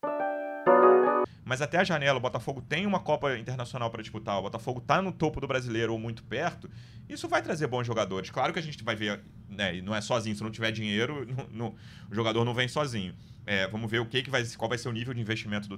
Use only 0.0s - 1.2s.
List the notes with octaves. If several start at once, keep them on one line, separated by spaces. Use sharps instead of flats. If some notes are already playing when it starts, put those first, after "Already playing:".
D4 E5
G5
F#3 B3 D4 F4
F#4 G#4 D#5
D4 G#5